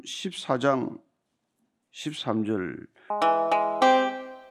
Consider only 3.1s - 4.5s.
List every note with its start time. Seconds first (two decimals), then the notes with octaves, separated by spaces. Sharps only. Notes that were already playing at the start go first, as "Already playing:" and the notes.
Already playing: G#3
3.22 E3
3.52 G#3
3.81 C4 G4